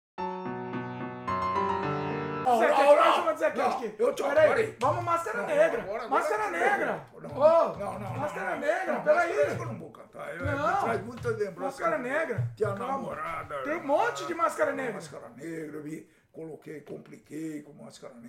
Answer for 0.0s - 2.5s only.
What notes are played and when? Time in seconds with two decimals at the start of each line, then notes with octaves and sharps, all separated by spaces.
0.18 F#3 A5
0.45 B2
0.73 B2
1.00 B2
1.28 F#2 C6
1.42 C6
1.55 G3 B5
1.69 A#5
1.83 D3
2.10 A#3